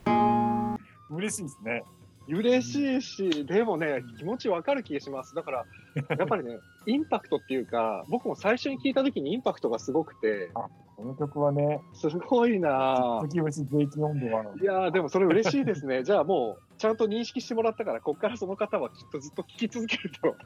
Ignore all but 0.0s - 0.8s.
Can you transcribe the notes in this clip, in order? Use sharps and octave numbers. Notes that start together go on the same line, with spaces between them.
A#2 G#3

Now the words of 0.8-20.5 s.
嬉しいですね。嬉しいし、でもね、気持ちわかる気がします。だから、やっぱりね、 インパクトっていうか、僕も最初に聞いた時にインパクトがすごくて、この曲はね、すごいなぁ。時節税金温度は、いやーでもそれ嬉しいですね。じゃあもう、ちゃんと認識してもらったから、こっからその方はきっとずっと聞き続けると。